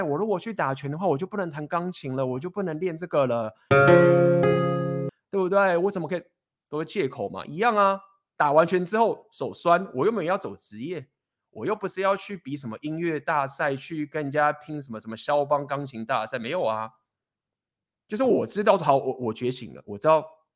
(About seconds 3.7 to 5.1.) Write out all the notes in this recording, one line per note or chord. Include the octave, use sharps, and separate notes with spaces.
C#3
F3
G#4